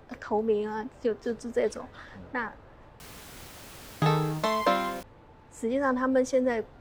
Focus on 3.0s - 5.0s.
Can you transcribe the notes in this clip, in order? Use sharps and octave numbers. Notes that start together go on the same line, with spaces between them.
D#3 G#4 A4
A3 C6
G3 C4 F4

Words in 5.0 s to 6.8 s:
实际上他们现在